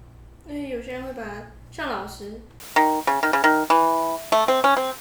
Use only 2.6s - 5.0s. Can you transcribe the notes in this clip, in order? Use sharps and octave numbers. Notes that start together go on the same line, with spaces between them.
D#3
C#3
D#3
C#3
D#3
E3
A3
C4
C#4
C4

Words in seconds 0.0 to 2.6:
因为有些人会把像老师。